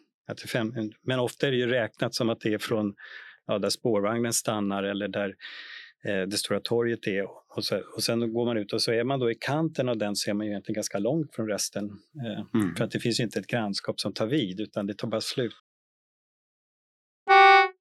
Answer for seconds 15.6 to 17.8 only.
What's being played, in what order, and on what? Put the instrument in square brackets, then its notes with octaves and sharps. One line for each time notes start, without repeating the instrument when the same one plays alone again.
[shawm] F#4 [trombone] G4